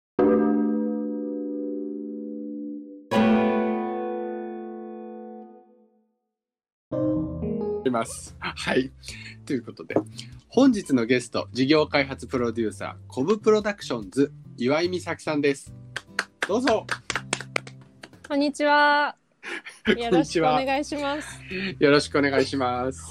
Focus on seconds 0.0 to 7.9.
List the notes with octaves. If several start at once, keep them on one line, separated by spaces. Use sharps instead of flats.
A3 D4 F#4 G4 B4
A3 B3 F4 G4 B4 C#5
A1 C3 D#4 C5 D5
E2
G#3 A#3
G#4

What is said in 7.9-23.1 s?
います。はい。ということで、本日のゲスト、事業開発プロデューサー、コブプロダクションズ、岩井美咲さんです。どうぞ。こんにちは。よろしくお。願いします。よろしくお願いします。